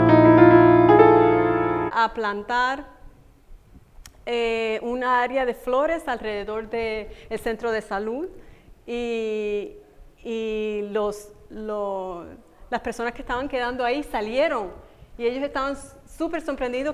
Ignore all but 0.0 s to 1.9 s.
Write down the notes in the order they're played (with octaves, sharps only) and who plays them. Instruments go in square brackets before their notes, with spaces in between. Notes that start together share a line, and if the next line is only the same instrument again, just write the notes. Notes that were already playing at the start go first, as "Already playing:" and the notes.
Already playing: [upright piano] A#1 A#2 F3 E4
D#4
E4
F4
E4
G#4
A4